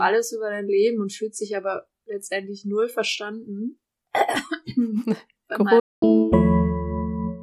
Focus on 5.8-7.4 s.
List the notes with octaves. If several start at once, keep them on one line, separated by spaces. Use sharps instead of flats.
A3 E4
D#2 F3 A3 C#5 B5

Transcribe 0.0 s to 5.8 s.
alles über dein Leben und fühlst dich aber letztendlich null verstanden. bei Corona.